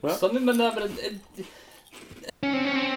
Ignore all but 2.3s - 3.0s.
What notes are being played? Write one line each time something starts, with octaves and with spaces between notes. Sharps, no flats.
C#4
C4
C#4
C4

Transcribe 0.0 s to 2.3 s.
husker den, men det er bare jeg,